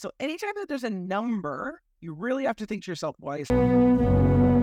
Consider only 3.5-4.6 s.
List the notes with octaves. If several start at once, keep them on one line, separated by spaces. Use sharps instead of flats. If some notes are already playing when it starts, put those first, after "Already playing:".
Already playing: B1 B2 B3
F#1 F#2 C#3 B3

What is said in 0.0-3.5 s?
So anytime that there's a number, you really have to think to yourself, why is